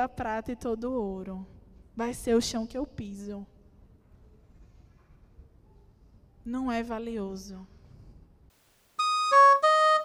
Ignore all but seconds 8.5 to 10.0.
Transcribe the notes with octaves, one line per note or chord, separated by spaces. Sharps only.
D#6
C#5
D#5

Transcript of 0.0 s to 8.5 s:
a prata e todo o ouro, vai ser o chão que eu piso. Não é valioso